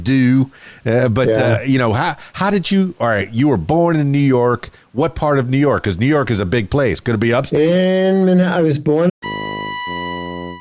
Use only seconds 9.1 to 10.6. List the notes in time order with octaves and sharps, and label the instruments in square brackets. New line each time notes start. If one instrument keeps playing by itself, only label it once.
[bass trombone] G#1 [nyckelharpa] B5
[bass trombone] F2